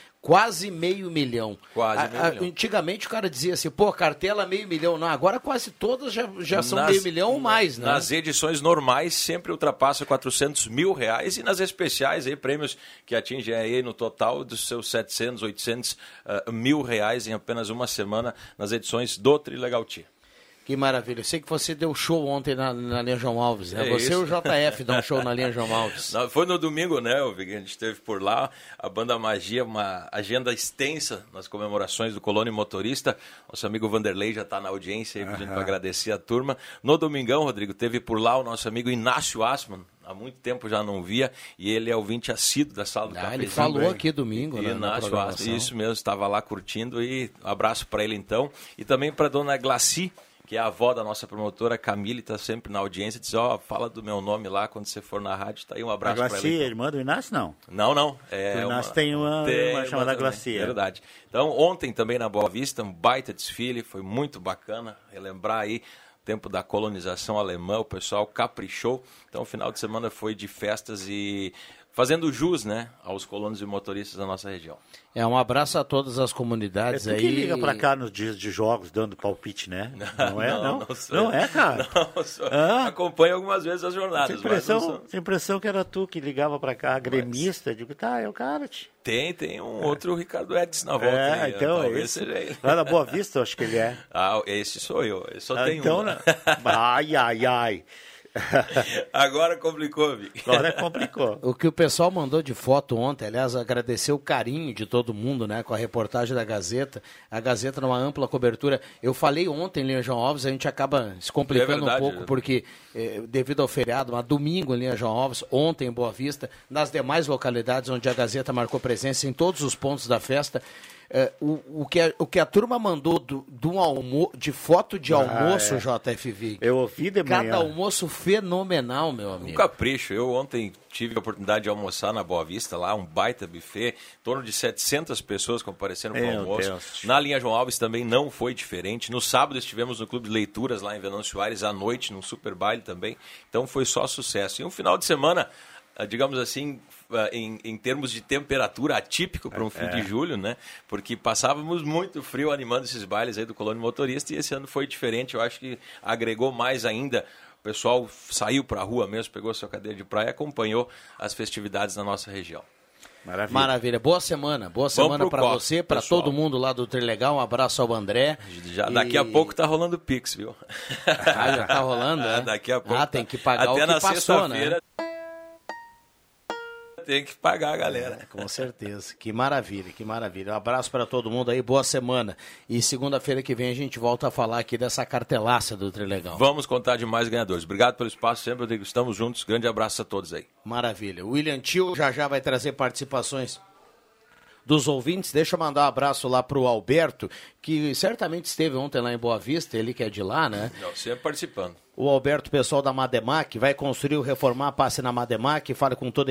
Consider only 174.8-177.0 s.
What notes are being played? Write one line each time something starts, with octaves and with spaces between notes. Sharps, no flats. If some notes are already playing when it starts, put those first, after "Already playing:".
E4
A#5
A#4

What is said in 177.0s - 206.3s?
tem que pagar a galera. Com certeza. Que maravilha, que maravilha. Um abraço para todo mundo aí. Boa semana. E segunda-feira que vem a gente volta a falar aqui dessa cartelaça do Trilegal. Vamos contar de mais ganhadores. Obrigado pelo espaço sempre. Estamos juntos. Grande abraço a todos aí. Maravilha. O William Tio já já vai trazer participações dos ouvintes. Deixa eu mandar um abraço lá pro Alberto, que certamente esteve ontem lá em Boa Vista, ele que é de lá, né? Não, sempre participando. O Alberto, pessoal da Mademac, vai construir ou reformar, passe na Mademac, fala com toda